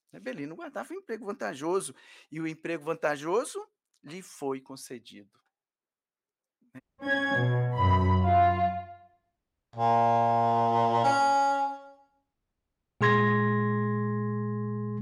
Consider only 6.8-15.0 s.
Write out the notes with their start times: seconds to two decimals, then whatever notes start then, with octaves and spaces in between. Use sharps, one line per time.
7.04 C#4 G#6
7.37 B2
7.75 F#2 B5
8.22 F4
9.76 A#2
11.04 C#4
13.01 A#2 G#3 G#4 C6 G#6 A#6